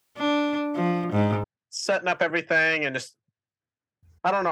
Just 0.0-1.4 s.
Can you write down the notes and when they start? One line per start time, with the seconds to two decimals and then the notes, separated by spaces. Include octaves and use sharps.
0.17 D4
0.75 F3
1.13 G#2